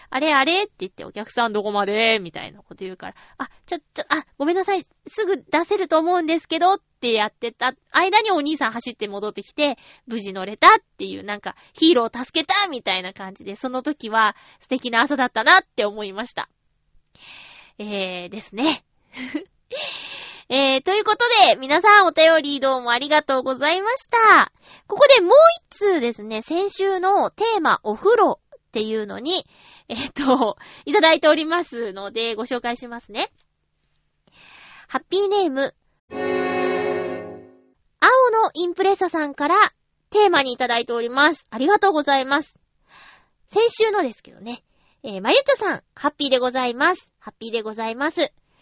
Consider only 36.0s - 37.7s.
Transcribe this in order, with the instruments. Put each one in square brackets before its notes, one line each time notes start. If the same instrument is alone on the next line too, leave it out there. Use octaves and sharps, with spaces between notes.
[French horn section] F2 G#2 G#4 [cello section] C4 F#4 C#5